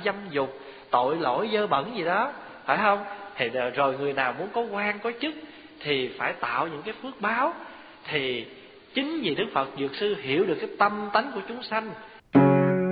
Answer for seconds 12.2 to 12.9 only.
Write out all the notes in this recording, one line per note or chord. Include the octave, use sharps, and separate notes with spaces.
C#3 F#3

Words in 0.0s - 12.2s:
dâm dục, tội lỗi dơ bẩn gì đó, phải không? Thì rồi người nào muốn có quan, có chức thì phải tạo những cái phước báo. Thì chính vì đức phật dược sư hiểu được cái tâm tánh của chúng sanh